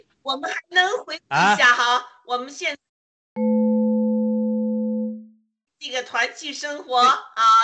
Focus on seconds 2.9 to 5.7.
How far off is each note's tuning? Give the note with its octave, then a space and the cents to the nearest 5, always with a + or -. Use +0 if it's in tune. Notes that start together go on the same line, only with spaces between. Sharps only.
A3 -10 B4 +45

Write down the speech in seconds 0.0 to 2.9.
我们还能回忆一下哈，我们现。